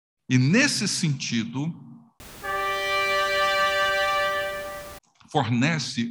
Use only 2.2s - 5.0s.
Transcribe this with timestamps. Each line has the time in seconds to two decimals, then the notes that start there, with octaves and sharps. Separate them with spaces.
2.43 G4 D5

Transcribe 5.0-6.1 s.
fornece